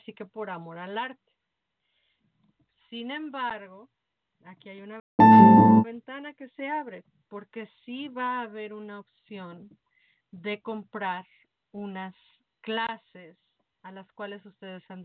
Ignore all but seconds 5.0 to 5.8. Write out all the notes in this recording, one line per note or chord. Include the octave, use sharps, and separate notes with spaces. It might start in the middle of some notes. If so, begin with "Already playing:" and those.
A2 A5
G3 C4
A2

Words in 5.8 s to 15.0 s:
ventana que se abre porque sí va a haber una opción de comprar unas clases a las cuales ustedes han